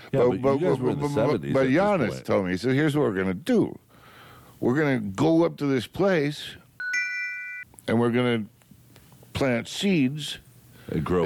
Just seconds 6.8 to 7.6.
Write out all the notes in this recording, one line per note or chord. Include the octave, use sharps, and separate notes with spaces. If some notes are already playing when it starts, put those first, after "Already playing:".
Already playing: F#6
B6 D7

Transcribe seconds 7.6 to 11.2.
and we're going to plant seeds." And grow.